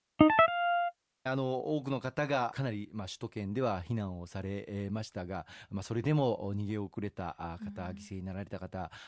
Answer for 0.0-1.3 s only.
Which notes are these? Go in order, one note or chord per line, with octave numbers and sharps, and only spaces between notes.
D#4
A5
E5
F5